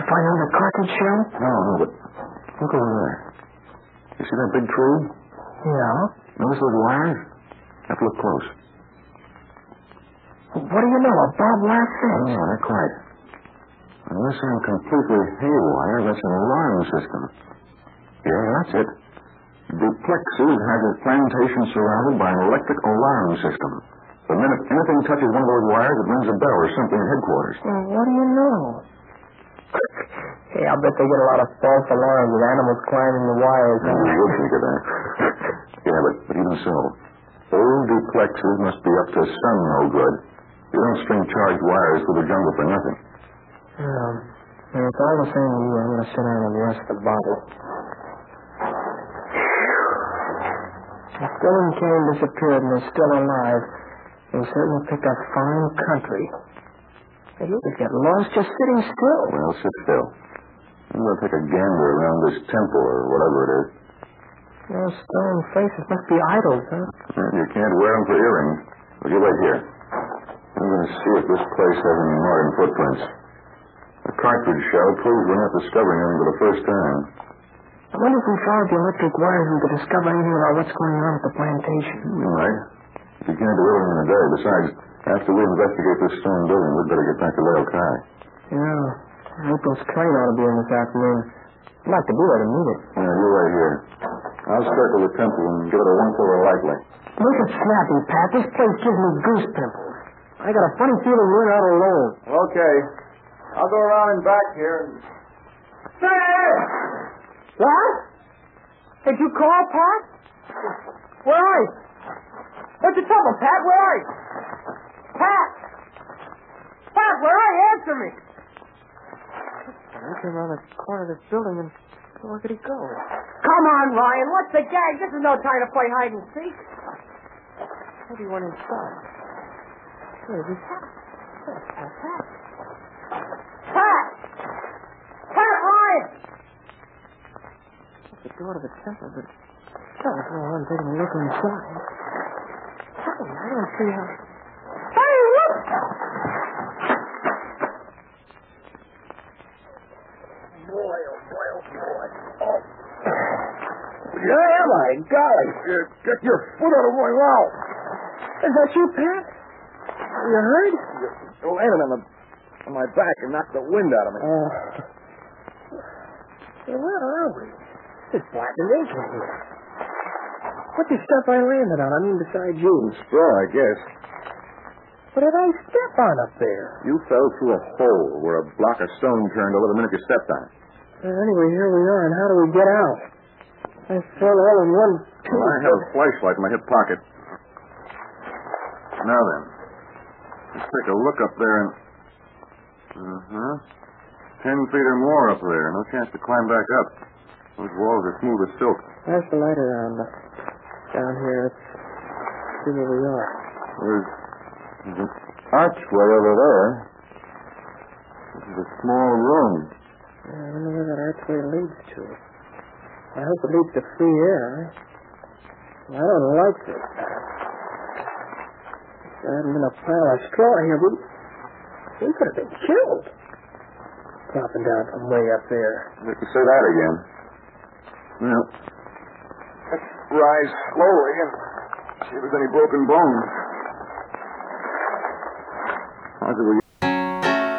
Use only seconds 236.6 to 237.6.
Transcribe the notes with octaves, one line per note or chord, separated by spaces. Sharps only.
F#3 C#4
A3 C#4 F#4 A4 A#4 G5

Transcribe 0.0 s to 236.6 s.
you find another cartridge shell? No, no, but look over there. You see that big tree? Yeah. Notice those wires? Have to look close. What do you know? A barbed wire fence? Oh, no, not quite. Unless I'm completely haywire, that's an alarm system. Yeah, that's it. Duplexus has its plantation surrounded by an electric alarm system. The minute anything touches one of those wires, it rings a bell or something at headquarters. Well, what do you know? hey, I'll bet they get a lot of false alarms with animals climbing the wires. You would think of that. yeah, but, but even so, old Duplexus must be up to some no good. You don't string charged wires through the jungle for nothing. Um, and it's all the same to you. I'm going to sit down and rest the body. If Dylan Kane disappeared and is still alive, he certainly picked a fine country. Hey, you could get lost just sitting still. Well, sit still. I'm going to take a gander around this temple or whatever it is. Those stone faces must be idols, huh? You can't wear them for earrings. Well, you wait here. I'm going to see if this place has any modern footprints. The cartridge shell proves we're not discovering anything for the first time. I wonder if we followed the electric wires, we could discover anything about what's going on at the plantation. Hmm, all right. We you can't do everything in a day. Besides, after we investigate this stone building, we'd better get back to Leo Kai. Yeah. April's train ought to be in this afternoon. I'd like to be there to meet it. Yeah, you're right here. I'll circle the temple and give it a once over lightly. Look at Snappy, Pat. This place gives me goose pimples. I got a funny feeling we're not alone. Okay. I'll go around and back here and... What? Did you call, Pat? Where are you? What's the trouble, Pat? Where are you? Pat! Pat, where are you? Answer me! I came around the corner of this building and where could he go? Come on, Ryan. What's the gag? This is no time to play hide and seek. Maybe he went inside. Where's he? Pat? Pat, Pat, Pat. Pat! Pat, Ryan! Door to the temple, but I was going on taking a look inside. I don't see how. Hey, look! Boy, oh boy, oh boy. Oh. Where am I? Golly, get your foot out of my mouth. Is that you, Pat? Are You hurt? You landed on, the, on my back and knocked the wind out of me. Oh. Hey, where are we? It's and ink in here. What's the stuff I landed on? I mean, besides you. Straw, I guess. What did I step on up there? You fell through a hole where a block of stone turned over the minute you stepped on it. Well, anyway, here we are, and how do we get out? I fell all in one Well, I have a flashlight in my hip pocket. Now then, let's take a look up there and. Uh huh. Ten feet or more up there. No chance to climb back up. Those walls are smooth as silk. Pass the light around. Down here. Let's see where we are. There's, there's an archway over there. This is a small room. Yeah, I wonder where that archway leads to. I hope it leads to free air. I don't like this. If there hadn't been a pile of straw here, we, we could have been killed. Dropping down from way up there. Let me say that again. Well, let's rise slowly and see if there's any broken bones. How's it with